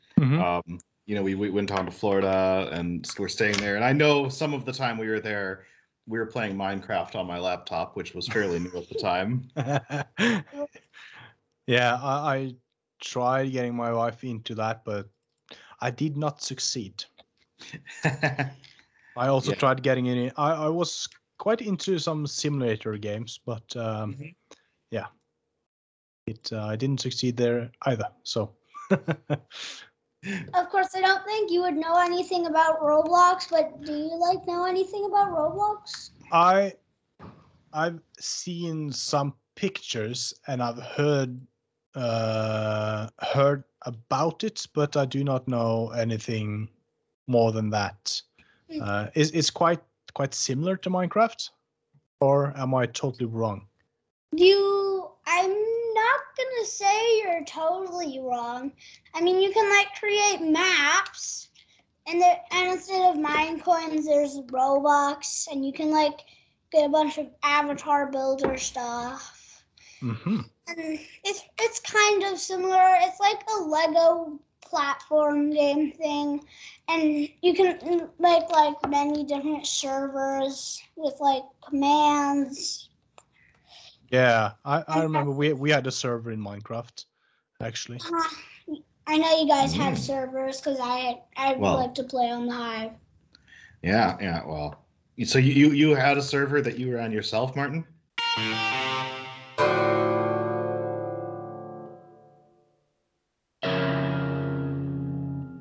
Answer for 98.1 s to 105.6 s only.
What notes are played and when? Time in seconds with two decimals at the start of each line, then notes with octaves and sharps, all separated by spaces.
98.19 A#4
98.37 A2
98.52 G4
98.72 C3
99.58 A2 D3 F3 F#4
103.63 F2 C#3 F3 A#4 C#5 E5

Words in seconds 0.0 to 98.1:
Mhm. um, you know, we, we went down to Florida and we're staying there. And I know some of the time we were there, we were playing Minecraft on my laptop, which was fairly new at the time. yeah, I, I tried getting my wife into that, but I did not succeed. I also Yeah. tried getting in. I, I was quite into some simulator games, but um, Mhm. yeah, it uh, I didn't succeed there either. So Of course, I don't think you would know anything about Roblox, but do you like know anything about Roblox? I I've seen some pictures and I've heard uh, heard about it, but I do not know anything more than that. Mm. Uh, is it's quite quite similar to Minecraft, or am I totally wrong? You, I'm not gonna say you're totally wrong. I mean, you can like create maps, and there, and instead of mine coins, there's Robux, and you can like get a bunch of avatar builder stuff. hmm And it's it's kind of similar. It's like a Lego platform game thing, and you can make like many different servers with like commands. Yeah, I, I remember we we had a server in Minecraft, actually. Uh, I know you guys have Mm. servers because I I Well- like to play on the Hive. yeah, yeah. Well, so you, you you had a server that you were on yourself, Martin?